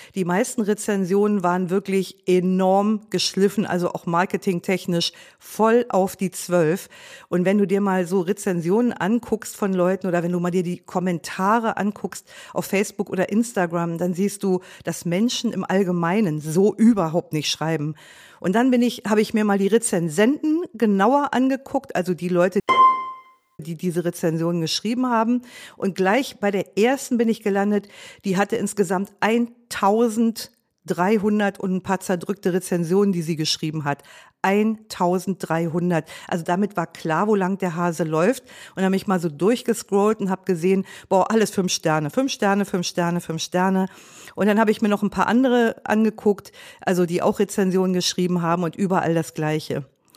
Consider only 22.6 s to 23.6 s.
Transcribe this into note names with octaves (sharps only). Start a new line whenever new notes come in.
C6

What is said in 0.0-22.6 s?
Die meisten Rezensionen waren wirklich enorm geschliffen, also auch marketingtechnisch voll auf die Zwölf. Und wenn du dir mal so Rezensionen anguckst von Leuten oder wenn du mal dir die Kommentare anguckst auf Facebook oder Instagram, dann siehst du, dass Menschen im Allgemeinen so überhaupt nicht schreiben. Und dann bin ich, habe ich mir mal die Rezensenten genauer angeguckt, also die Leute,